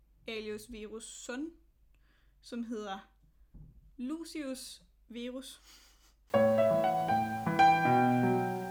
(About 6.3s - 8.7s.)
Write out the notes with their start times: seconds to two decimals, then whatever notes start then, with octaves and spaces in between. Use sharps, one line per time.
6.34 A2 C#5
6.58 E5
6.71 E3
6.84 F#5
7.08 A2 G5
7.46 E3
7.59 G5
7.85 B2
8.23 F#3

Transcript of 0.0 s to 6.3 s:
Aelius Verus søn, som hedder Lucius Verus.